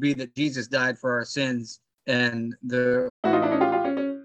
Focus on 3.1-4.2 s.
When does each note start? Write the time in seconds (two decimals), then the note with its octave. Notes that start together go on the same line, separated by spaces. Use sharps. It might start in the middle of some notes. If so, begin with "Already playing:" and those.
3.24 A2 E3 E4 F#4
3.33 D#4 F4
3.42 D4 E4
3.51 C#4 D#4
3.60 F4 G4
3.72 F4 G4
3.84 C#4
3.97 C#4